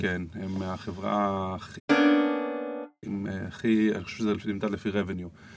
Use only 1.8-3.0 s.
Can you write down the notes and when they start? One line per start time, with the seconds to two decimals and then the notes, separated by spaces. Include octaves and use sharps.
1.89 A#3 B3 C#4 D4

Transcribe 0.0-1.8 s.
כן, הם החברה